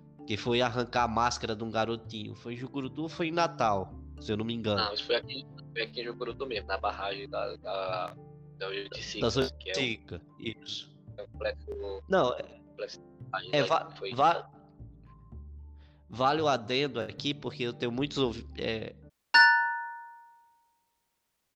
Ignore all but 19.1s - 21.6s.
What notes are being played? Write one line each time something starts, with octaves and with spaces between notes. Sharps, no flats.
A#5 F#6 A6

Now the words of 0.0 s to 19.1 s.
que foi arrancar a máscara de um garotinho. Foi em Jucurutu ou foi em Natal, se eu não me engano? Não, isso foi aqui, foi aqui em Jucurutu mesmo, na barragem da, da, da. Da é isso. É complexo, não, é, é va foi... va vale o adendo aqui, porque eu tenho muitos, é,